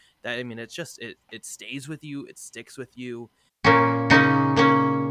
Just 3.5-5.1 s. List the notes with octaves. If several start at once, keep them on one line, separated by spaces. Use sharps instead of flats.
A#2 A#3 C#4
C#3 A#3 C#4 D#4
A#2 A#3 C#4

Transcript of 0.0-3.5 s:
that I mean, it's just it it stays with you, it sticks with you.